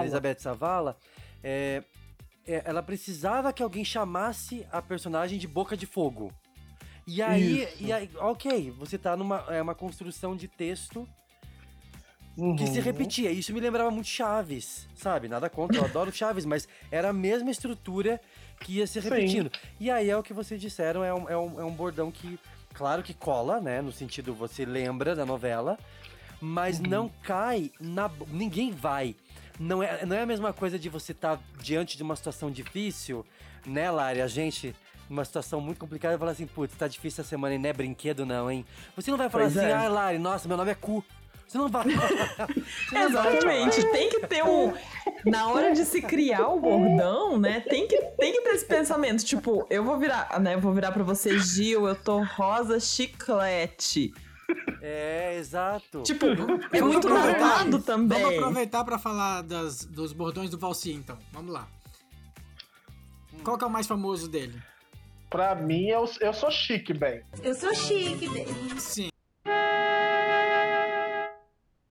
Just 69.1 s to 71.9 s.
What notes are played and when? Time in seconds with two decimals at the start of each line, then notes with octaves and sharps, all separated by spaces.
69.48 G#4 E5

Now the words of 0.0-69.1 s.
Elizabeth Savala, é, é, ela precisava que alguém chamasse a personagem de Boca de Fogo. E aí, Isso. e aí ok, você tá numa é uma construção de texto que Uhum. se repetia. Isso me lembrava muito Chaves, sabe? Nada contra, eu adoro Chaves, mas era a mesma estrutura que ia se Sim. repetindo. E aí é o que vocês disseram, é um, é um, é um bordão que, claro que cola, né? No sentido, você lembra da novela, mas não cai na. Ninguém vai. Não é, não é a mesma coisa de você estar diante de uma situação difícil, né, Lari? A gente. Numa situação muito complicada e falar assim, putz, tá difícil essa semana e não é brinquedo, não, hein? Você não vai falar Pois assim, é. ah, Lari, nossa, meu nome é cu. Você não vai. Você não vai Exatamente, falar. tem que ter um. Na hora de se criar o bordão, né? Tem que, tem que ter esse pensamento. Tipo, eu vou virar, né? eu Vou virar pra você, Gil, eu tô rosa chiclete. É, exato. Tipo, é muito datado também. Vamos aproveitar pra falar das, dos bordões do Valci, então. Vamos lá. Qual que é o mais famoso dele? Pra mim, eu, eu sou chique, bem. Eu sou chique, bem. Sim.